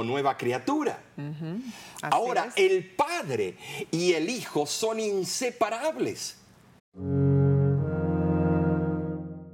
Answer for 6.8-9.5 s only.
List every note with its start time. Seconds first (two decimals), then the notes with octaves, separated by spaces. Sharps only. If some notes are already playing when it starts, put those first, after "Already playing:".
6.98 F#2 C#3
7.81 F2 D#3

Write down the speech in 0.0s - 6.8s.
nueva criatura. Ahora, el Padre y el Hijo son inseparables.